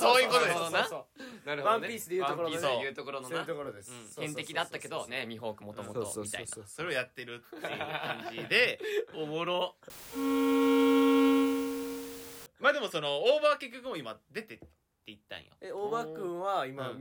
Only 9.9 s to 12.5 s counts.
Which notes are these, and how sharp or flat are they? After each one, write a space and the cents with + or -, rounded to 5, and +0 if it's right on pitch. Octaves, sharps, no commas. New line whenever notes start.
C#4 -30 A#4 +0